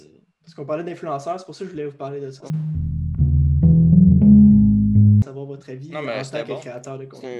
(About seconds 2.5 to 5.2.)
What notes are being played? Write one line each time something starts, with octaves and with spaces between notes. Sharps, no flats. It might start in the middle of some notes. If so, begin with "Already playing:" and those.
Already playing: D#3
E1
D#2 C#3
E1 E3
F#3
E2 C#3
G#3
G#1
G#2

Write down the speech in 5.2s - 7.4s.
savoir votre avis Non, mais en tant que bon. créateur de C'est contenu.